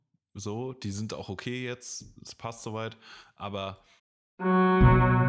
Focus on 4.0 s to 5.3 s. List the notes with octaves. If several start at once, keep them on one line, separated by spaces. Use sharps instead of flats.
F#3
B2